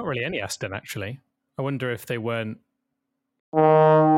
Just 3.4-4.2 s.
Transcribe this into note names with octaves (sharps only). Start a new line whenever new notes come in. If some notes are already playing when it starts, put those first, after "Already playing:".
D#3